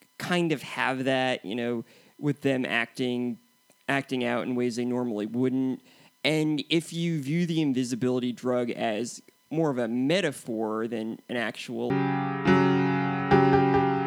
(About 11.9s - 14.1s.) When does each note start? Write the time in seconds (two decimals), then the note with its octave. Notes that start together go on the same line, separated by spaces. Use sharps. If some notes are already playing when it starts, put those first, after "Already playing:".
Already playing: C#3 F#3 G4
12.45 C#3 F#3
13.31 C#3 F#3 G4
13.53 G4
13.74 G4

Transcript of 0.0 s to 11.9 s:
kind of have that, you know, with them acting acting out in ways they normally wouldn't. And if you view the invisibility drug as more of a metaphor than an actual